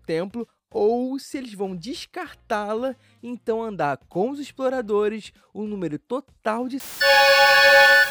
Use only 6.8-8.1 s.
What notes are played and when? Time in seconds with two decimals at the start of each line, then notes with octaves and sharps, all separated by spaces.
7.01 C#5 G#5 F#6 A6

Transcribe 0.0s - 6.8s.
templo, ou se eles vão descartá-la, então andar com os exploradores o número total de